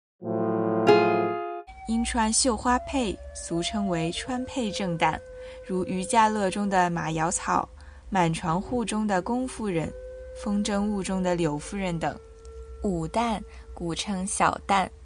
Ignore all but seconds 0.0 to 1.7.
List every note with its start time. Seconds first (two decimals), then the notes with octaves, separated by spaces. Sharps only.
0.23 A2 F3 F#3
0.87 F4 G#4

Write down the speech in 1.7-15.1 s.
应穿绣花佩，俗称为穿佩正旦，如《渔家乐》中的马瑶草、满床户中的龚夫人、风筝误中的柳夫人等。武旦，古称小旦，